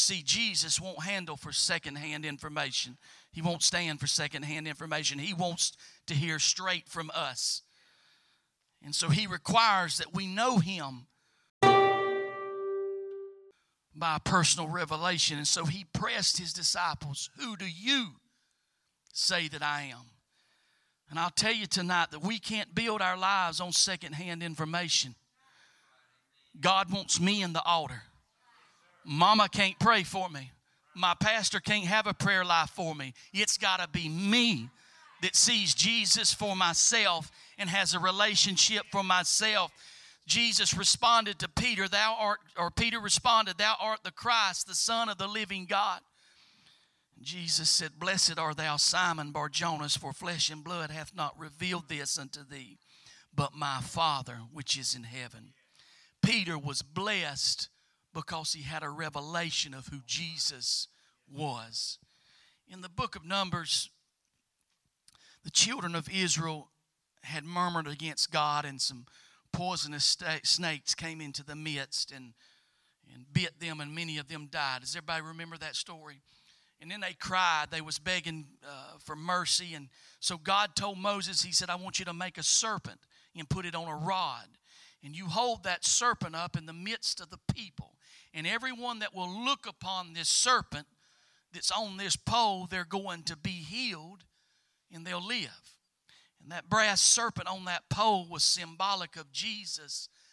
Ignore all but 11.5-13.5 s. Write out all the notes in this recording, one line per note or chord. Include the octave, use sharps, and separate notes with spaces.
G4 D5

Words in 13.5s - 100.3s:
by personal revelation. And so he pressed his disciples, Who do you say that I am? And I'll tell you tonight that we can't build our lives on secondhand information. God wants me in the altar. Mama can't pray for me my pastor can't have a prayer life for me. It's got to be me that sees Jesus for myself and has a relationship for myself. Jesus responded to Peter, Thou art, or Peter responded, Thou art the Christ, the Son of the living God. Jesus said, Blessed art thou, Simon Bar Jonas, for flesh and blood hath not revealed this unto thee, but my Father which is in heaven. Peter was blessed because he had a revelation of who Jesus was. In the book of Numbers, the children of Israel had murmured against God, and some poisonous snakes came into the midst and, and bit them, and many of them died. Does everybody remember that story? And then they cried. They was begging uh, for mercy. And so God told Moses, He said, I want you to make a serpent and put it on a rod. And you hold that serpent up in the midst of the people. And everyone that will look upon this serpent that's on this pole, they're going to be healed and they'll live. And that brass serpent on that pole was symbolic of Jesus